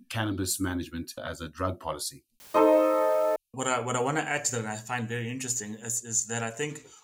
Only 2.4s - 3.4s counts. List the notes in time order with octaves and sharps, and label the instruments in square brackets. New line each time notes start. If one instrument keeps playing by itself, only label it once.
[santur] D#4 A4 C5 D#5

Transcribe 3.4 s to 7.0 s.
What I, what I want to add to that, and I find very interesting, is, is that I think